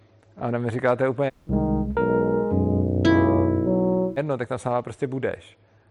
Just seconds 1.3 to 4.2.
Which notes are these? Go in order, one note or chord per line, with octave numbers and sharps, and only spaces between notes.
C2 D#3 G#3
B1 G#3 A#4
B1 F#2
C#2 E4
F#3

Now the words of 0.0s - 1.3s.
A ona mi říkala, to je úplně